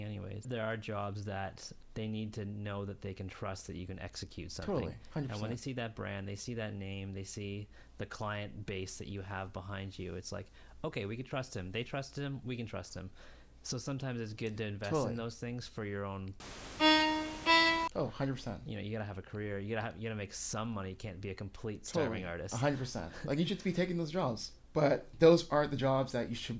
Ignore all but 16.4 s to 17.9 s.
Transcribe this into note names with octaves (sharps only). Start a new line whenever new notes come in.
D#4
E4